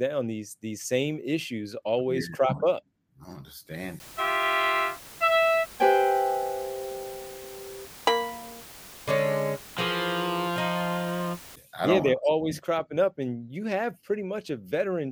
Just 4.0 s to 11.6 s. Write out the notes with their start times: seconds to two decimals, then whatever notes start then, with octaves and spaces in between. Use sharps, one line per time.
4.19 F4 G4 E5
5.22 E5
5.80 G4 B4 C5 E5 G5 G#5
8.07 A#3 B5
9.07 D3 G#3 C#4
9.78 E3 F3 G#4 A#4
10.56 D#4 F4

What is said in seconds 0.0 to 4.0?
down. These these same issues always crop up. I don't understand